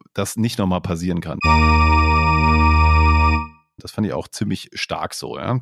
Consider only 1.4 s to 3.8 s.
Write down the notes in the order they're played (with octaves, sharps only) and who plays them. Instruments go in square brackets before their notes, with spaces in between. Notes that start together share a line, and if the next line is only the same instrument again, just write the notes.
[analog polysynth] D#2 A#5 D6 D#7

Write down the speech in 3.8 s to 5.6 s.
Das fand ich auch ziemlich stark so, ja.